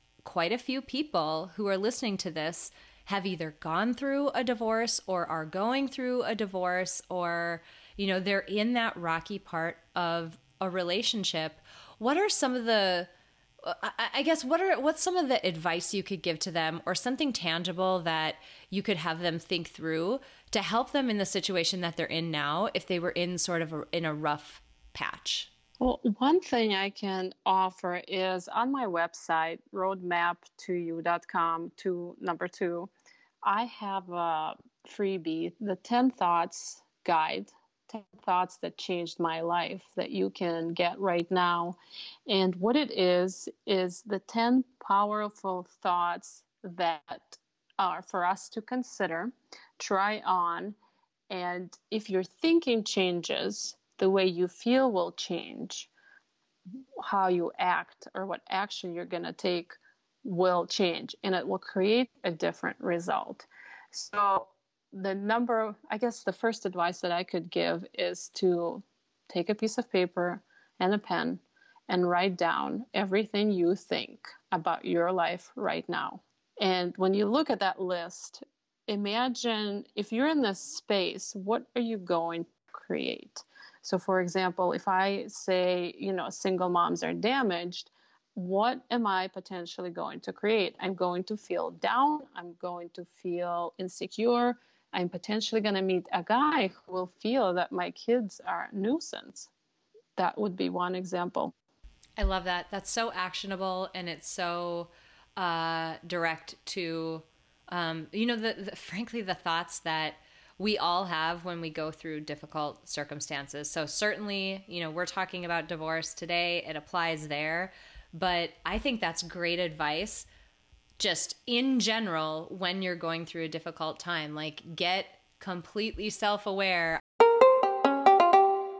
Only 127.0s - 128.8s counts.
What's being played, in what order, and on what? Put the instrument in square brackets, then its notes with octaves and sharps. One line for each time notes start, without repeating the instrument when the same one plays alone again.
[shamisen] A#4
C5
G4
C#4
G4
F4
G4